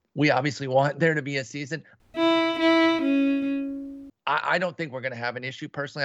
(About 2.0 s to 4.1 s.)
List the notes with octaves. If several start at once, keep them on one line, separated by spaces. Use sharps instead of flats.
E4
E4
C#4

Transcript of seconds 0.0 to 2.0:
we obviously want there to be a season.